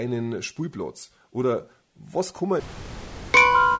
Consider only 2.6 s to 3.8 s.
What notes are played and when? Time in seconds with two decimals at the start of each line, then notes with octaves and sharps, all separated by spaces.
3.34 B4 C6 C#6 C#7 D7
3.54 C6 F6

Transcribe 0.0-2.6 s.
einen Spielplatz? Oder was kann man